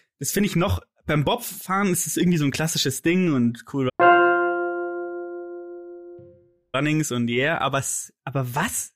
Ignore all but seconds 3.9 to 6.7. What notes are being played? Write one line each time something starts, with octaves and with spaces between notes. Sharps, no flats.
F4 C5 F6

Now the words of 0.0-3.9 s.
das finde ich noch beim Bobfahren ist es irgendwie so ein klassisches Ding und cool